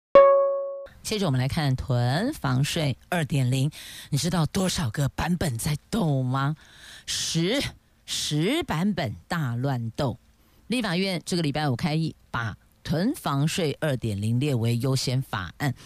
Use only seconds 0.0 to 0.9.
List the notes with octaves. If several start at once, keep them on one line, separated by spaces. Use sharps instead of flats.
C#5